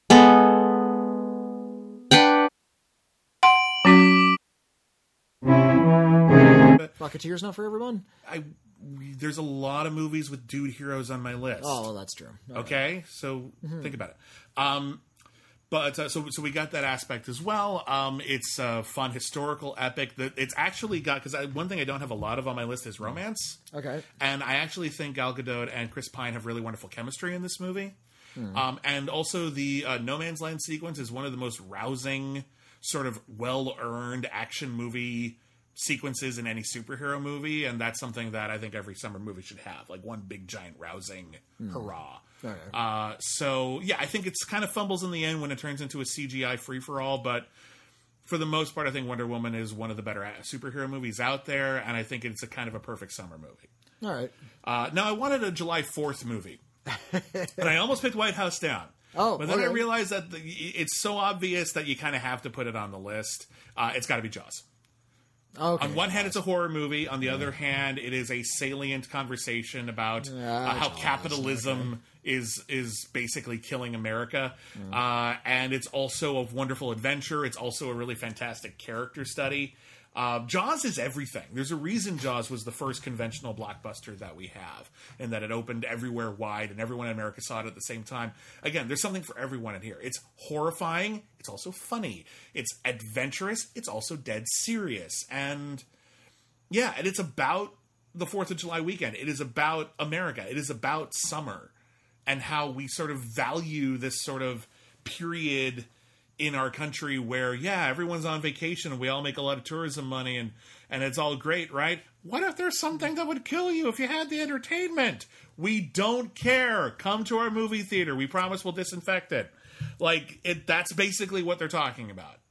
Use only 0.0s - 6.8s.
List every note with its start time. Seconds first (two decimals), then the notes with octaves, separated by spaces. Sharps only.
0.10 G#3 B3 A4
2.11 D4 B4 F#5 G5
3.43 F#5 C6 D7 F#7
3.85 F#3 C#4 F#4 D6 B6
5.45 C3 C#4 E4
5.80 E3
6.30 C3 D#3 A3 C#4 G#4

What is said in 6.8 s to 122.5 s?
it. Rocketeer's not for everyone? I there's a lot of movies with dude heroes on my list. Oh, well, that's true. Okay, so Mm-hmm. think about it. Um, but uh, so so we got that aspect as well. Um, it's a fun historical epic that it's actually got because one thing I don't have a lot of on my list is romance. Okay. And I actually think Gal Gadot and Chris Pine have really wonderful chemistry in this movie. Um, and also, the uh, No Man's Land sequence is one of the most rousing, sort of well earned action movie sequences in any superhero movie, and that's something that I think every summer movie should have, like one big giant rousing hurrah. Okay. Uh, so yeah, I think it's kind of fumbles in the end when it turns into a CGI free for all, but for the most part, I think Wonder Woman is one of the better uh, superhero movies out there, and I think it's a kind of a perfect summer movie. All right. Uh, now, I wanted a July 4th movie, and I almost picked White House Down. Oh, but then I realized that the, it's so obvious that you kind of have to put it on the list. Uh, it's got to be Jaws. Okay. On one hand, it's a horror movie. On the other hand, it is a salient conversation about Yeah, uh, how capitalism is is basically killing America, Mm. uh, and it's also a wonderful adventure. It's also a really fantastic character study. Uh, Jaws is everything. There's a reason Jaws was the first conventional blockbuster that we have, and that it opened everywhere wide, and everyone in America saw it at the same time. Again, there's something for everyone in here. It's horrifying. It's also funny. It's adventurous. It's also dead serious, and yeah, and it's about the Fourth of July weekend. It is about America. It is about summer and how we sort of value this sort of period in our country where yeah everyone's on vacation and we all make a lot of tourism money and and it's all great right? What if there's something that would kill you if you had the entertainment? We don't care. Come to our movie theater. We promise we'll disinfect it. Like it that's basically what they're talking about.